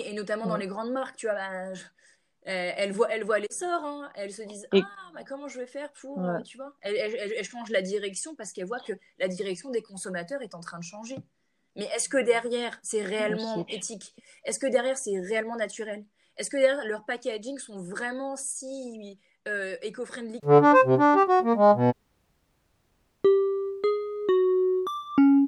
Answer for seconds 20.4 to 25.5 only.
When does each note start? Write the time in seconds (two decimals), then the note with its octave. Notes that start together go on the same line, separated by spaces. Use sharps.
20.45 D3
20.61 D4
20.73 C5
20.84 C3
20.98 D4
21.15 G4
21.28 F#4
21.43 A#3
21.56 G#3
21.74 B2
23.24 G4
23.84 G#4
24.29 F#4
24.87 D6
25.18 C#4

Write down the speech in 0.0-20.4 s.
et notamment dans les grandes marques, tu vois. bah, je- euh, elles voient, elles voient l'essor, hein. Elles se disent, Et ah, bah, comment je vais faire pour, euh, tu vois. Elles, elles- elles- elles changent la direction parce qu'elles voient que la direction des consommateurs est en train de changer. Mais est-ce que derrière, c'est réellement éthique? Est-ce que derrière, c'est réellement naturel? Est-ce que derrière, leurs packaging sont vraiment si euh, éco-friendly